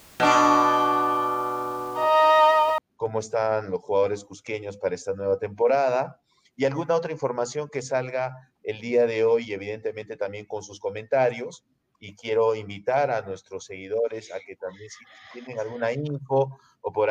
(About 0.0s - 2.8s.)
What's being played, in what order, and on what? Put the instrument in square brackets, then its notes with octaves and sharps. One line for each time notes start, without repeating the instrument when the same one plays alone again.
[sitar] B2 D4
[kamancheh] D#5 A#5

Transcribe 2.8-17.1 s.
cómo están los jugadores cusqueños para esta nueva temporada. Y alguna otra información que salga el día de hoy, evidentemente también con sus comentarios y quiero invitar a nuestros seguidores a que también si tienen alguna info o por